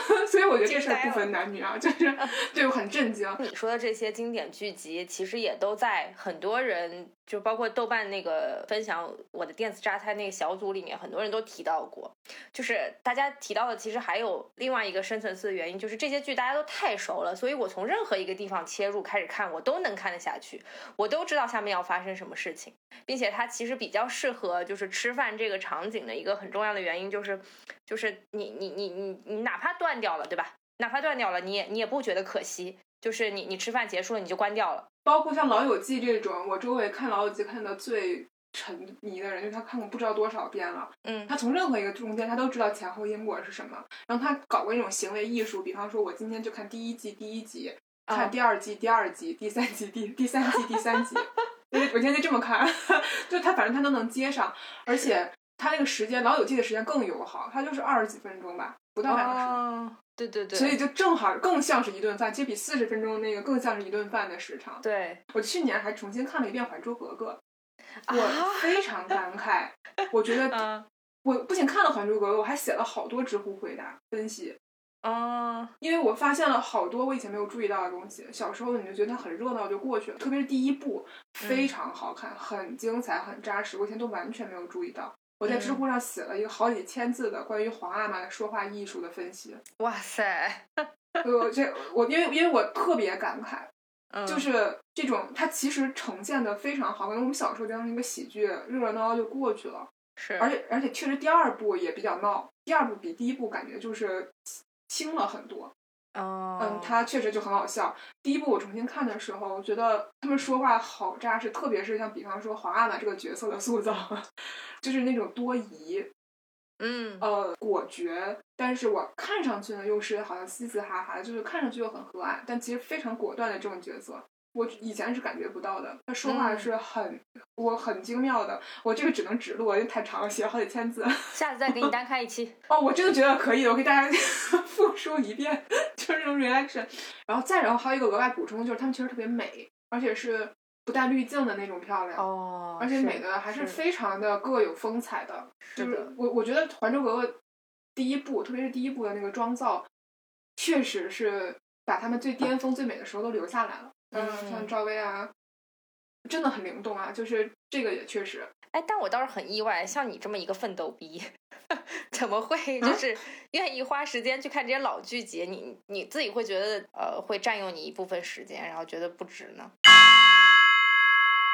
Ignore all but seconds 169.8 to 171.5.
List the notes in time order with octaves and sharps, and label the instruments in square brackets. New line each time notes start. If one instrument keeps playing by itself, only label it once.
[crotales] C#6 E6 G#6 C7 F#7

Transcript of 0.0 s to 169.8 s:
所以我觉得这事儿不分男女啊，就是，对 我很震惊。你说的这些经典剧集，其实也都在很多人，就包括豆瓣那个分享我的电子榨菜那个小组里面，很多人都提到过。就是大家提到的，其实还有另外一个深层次的原因，就是这些剧大家都太熟了，所以我从任何一个地方切入开始看，我都能看得下去，我都知道下面要发生什么事情，并且它其实比较适合就是吃饭这个场景的一个很重要的原因就是。就是你你你你你哪怕断掉了，对吧？哪怕断掉了，你也你也不觉得可惜。就是你你吃饭结束了，你就关掉了。包括像《老友记》这种，我周围看《老友记》看的最沉迷的人，就是他看过不知道多少遍了。嗯，他从任何一个中间，他都知道前后因果是什么。然后他搞过一种行为艺术，比方说，我今天就看第一季第一集，看第二季第二集，第三集第第三季第三集。我我今天就这么看，就他反正他都能接上，而且。他那个时间，老友记的时间更友好，他就是二十几分钟吧，不到两个小时。对对对。所以就正好更像是一顿饭，其实比四十分钟那个更像是一顿饭的时长。对。我去年还重新看了一遍《还珠格格》，我非常感慨。我觉得我不仅看了《还珠格格》，我还写了好多知乎回答分析。哦，因为我发现了好多我以前没有注意到的东西。小时候你就觉得它很热闹就过去了，特别是第一部非常好看，很精彩，很扎实，我以前都完全没有注意到。我在知乎上写了一个好几千字的关于皇阿玛的说话艺术的分析。哇塞！我这我因为因为我特别感慨，嗯就是这种它其实呈现的非常好，可能我们小时候就当一个喜剧，热热闹闹就过去了。是，而且而且确实第二部也比较闹，第二部比第一部感觉就是轻了很多。哦，嗯，他确实就很好笑。第一部我重新看的时候，我觉得他们说话好扎实，特别是像比方说皇阿玛这个角色的塑造，就是那种多疑，嗯。呃，果决，但是我看上去呢又是好像嘻嘻哈哈，就是看上去又很和蔼，但其实非常果断的这种角色，我以前是感觉不到的。他说话嗯是很，我很精妙的。我这个只能指路，因为太长了，写了好几千字。下次再给你单开一期。哦，我真的觉得可以，我给大家复述一遍，就是这种 reaction。然后再然后还有一个额外补充，就是他们其实特别美，而且是不带滤镜的那种漂亮。哦，而且是美的还是是非常的各有风采的，就是的我我觉得《还珠格格》第一部，特别是第一部的那个妆造，确实是把他们最巅峰、最美的时候都留下来了。嗯。像赵薇啊，真的很灵动啊，就是这个也确实。哎，但我倒是很意外，像你这么一个奋斗逼，怎么会就是愿意花时间去看这些老剧集？你你自己会觉得呃会占用你一部分时间，然后觉得不值呢？